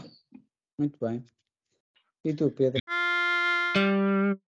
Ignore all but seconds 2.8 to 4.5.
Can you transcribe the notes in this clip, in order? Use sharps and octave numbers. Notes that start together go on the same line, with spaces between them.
F4
G3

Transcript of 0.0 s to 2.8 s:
Muito bem. E tu, Pedro?